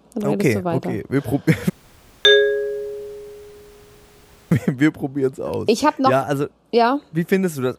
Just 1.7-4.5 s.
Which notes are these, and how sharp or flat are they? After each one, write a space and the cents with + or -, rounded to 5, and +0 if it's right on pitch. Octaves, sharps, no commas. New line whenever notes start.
G#4 -5 C#5 +0